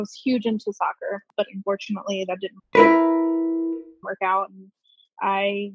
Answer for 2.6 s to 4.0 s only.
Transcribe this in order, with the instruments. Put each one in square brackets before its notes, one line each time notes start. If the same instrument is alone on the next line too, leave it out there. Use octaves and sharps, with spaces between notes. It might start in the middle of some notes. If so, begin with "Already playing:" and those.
[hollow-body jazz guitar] E4 A#4 B4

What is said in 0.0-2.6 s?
was huge into soccer, but unfortunately that didn't